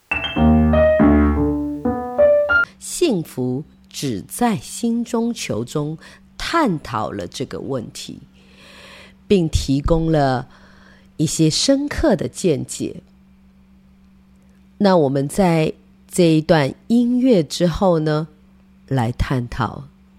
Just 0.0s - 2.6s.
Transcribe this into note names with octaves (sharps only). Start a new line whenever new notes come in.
E7
G7
D#2
D#5
D2
D3
B3
D5
F6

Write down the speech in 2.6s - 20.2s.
“幸福只在心中求”中，探讨了这个问题，并提供了一些深刻的见解。那我们在这一段音乐之后呢，来探讨